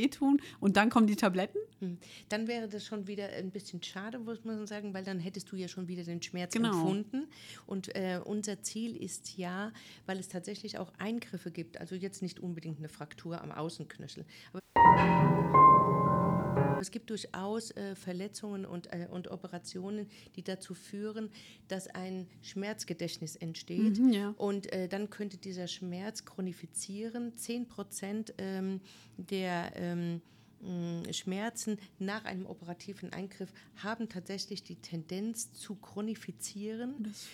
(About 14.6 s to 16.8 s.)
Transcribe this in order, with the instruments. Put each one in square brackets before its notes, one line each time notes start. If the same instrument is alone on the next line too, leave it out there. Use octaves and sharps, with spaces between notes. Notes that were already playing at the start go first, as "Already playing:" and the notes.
[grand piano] A#5
[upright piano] F1 [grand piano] B5
[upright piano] F1
E2
C#3
[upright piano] C#3 [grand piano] C6
[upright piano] F1
C#3
F1
F1
F1
C#3